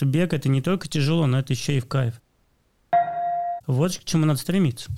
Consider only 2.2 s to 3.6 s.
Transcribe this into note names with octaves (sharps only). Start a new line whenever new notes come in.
F5